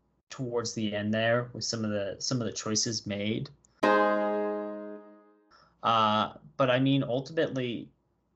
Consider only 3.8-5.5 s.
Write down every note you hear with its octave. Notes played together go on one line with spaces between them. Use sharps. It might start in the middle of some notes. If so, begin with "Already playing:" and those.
G#3 D#4 G#4 C5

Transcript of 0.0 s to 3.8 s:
towards the end there with some of the some of the choices made.